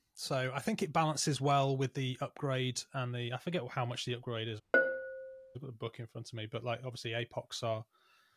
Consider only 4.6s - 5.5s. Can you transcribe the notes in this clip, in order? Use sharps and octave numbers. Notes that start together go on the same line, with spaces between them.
C5